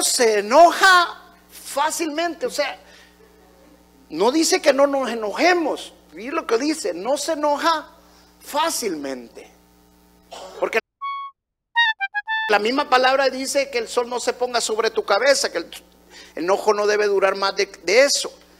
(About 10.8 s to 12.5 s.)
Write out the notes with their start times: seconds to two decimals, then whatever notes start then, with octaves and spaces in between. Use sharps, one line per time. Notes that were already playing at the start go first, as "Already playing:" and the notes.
11.02 C#6
11.76 A#5
11.86 A5
12.00 G5
12.14 G#5
12.27 A5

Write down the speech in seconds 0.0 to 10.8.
se enoja fácilmente, o sea, no dice que no nos enojemos, y lo que dice, no se enoja fácilmente. Porque